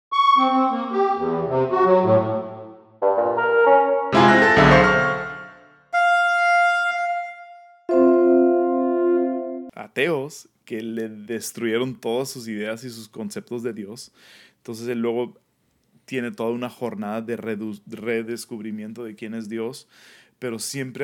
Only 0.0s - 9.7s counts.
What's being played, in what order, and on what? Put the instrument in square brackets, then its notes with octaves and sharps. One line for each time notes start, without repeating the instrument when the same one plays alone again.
[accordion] C#6
C4
C4
A#3
G4
E2
C3
F#4
F#3
A2
[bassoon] G2
A#2
A#4
C#4
[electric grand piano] C3 G#3 E4 F4 G#5
C4 F#6 A#6
A4 A6
B1 D3 G#4 E5
C5 F5 C#6
F6
[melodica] F5
[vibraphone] C4 C5 E5 [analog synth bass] F4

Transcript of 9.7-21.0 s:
ateos que le destruyeron todas sus ideas y sus conceptos de Dios. Entonces él luego tiene toda una jornada de redescubrimiento de quién es Dios, pero siempre